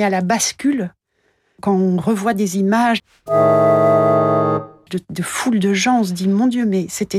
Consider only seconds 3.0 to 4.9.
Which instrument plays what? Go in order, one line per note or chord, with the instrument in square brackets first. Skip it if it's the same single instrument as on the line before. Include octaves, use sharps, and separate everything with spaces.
[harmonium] A2 D#3 G#4 [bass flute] E5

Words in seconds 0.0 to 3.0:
est à la bascule. Quand on revoit des images